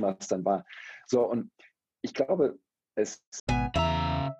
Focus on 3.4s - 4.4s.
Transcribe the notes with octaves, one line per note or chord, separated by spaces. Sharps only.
G#1 B2 B3 G#5
E2 C#3 E5 A#5